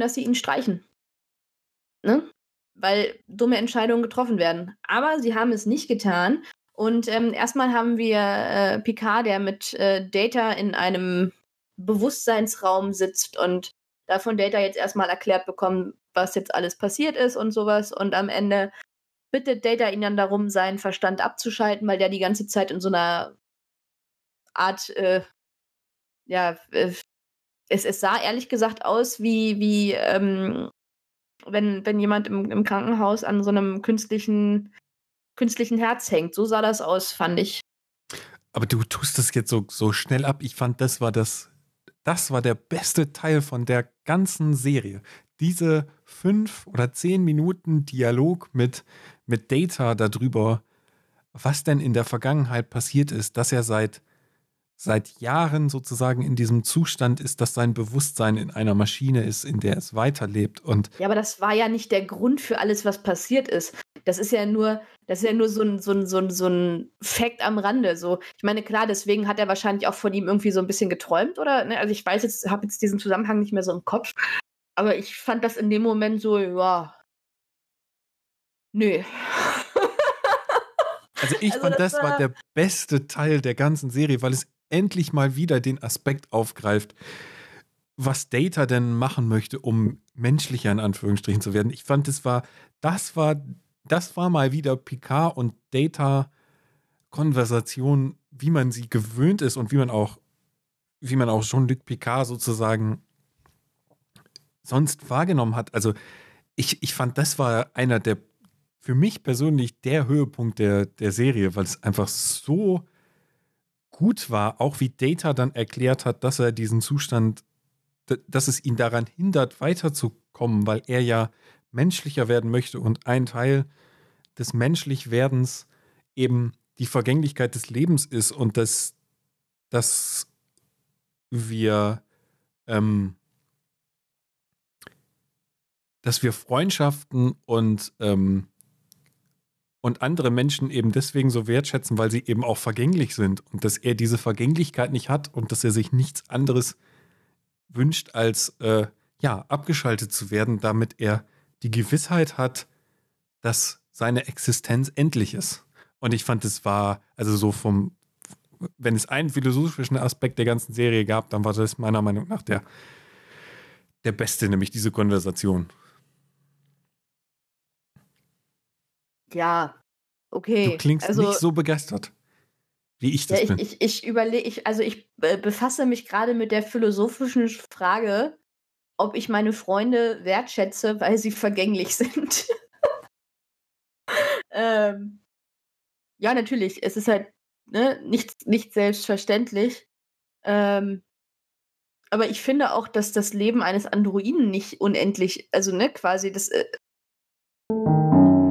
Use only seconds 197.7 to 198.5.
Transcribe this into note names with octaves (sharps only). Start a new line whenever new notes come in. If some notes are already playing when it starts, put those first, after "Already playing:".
Already playing: A3
D#3
F#2